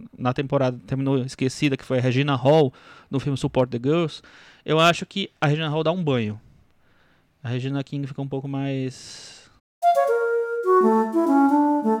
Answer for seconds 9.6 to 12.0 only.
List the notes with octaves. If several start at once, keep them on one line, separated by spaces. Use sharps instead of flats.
F5
C#5
A#4
F#4
A3
E4
C#4
D4
A3